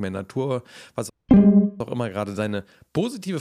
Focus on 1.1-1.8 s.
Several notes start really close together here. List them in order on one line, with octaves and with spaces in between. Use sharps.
C4 G3 G#3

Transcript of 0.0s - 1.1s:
mehr Natur, was